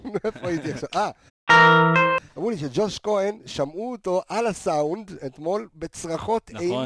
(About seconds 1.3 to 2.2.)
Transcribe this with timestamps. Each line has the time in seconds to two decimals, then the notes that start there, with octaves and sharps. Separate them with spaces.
1.49 E3 A#4
1.96 C5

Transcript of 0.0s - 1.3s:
איפה הייתי עכשיו? אה,